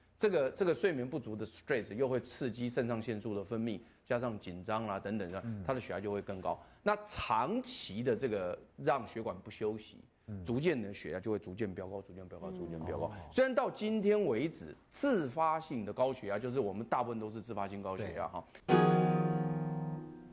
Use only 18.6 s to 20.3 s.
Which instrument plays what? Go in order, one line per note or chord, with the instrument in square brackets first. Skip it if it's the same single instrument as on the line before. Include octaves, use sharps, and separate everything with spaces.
[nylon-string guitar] D#3 F3 B3 C#4 F#4 G#4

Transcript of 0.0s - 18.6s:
这个这个睡眠不足的 stress 又会刺激肾上腺素的分泌。加上紧张啦等等的，他的血压就会更高。那长期的这个让血管不休息，逐渐的血压就会逐渐飙高，逐渐飙高，逐渐飙高。虽然到今天为止，自发性的高血压就是我们大部分都是自发性高血压哈。